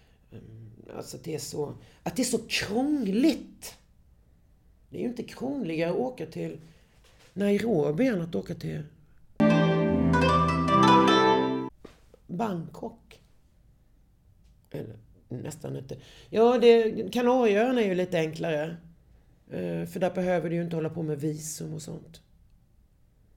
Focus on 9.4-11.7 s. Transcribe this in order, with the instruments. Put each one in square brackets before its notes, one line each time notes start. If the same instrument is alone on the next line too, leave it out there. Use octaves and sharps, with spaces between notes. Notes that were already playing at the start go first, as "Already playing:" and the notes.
Already playing: [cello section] E3 A3 D4 G4
[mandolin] C5
[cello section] E2 C3 E3
[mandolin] B4
C5
D5
E5
[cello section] C3 G3 C4 E4 G4 [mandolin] D5
[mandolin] A4
B4
A4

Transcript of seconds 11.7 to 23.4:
Bangkok. Eller nästan inte. Ja, det, Kanarieöarna är ju lite enklare. Eh, för där behöver du ju inte hålla på med visum och sånt.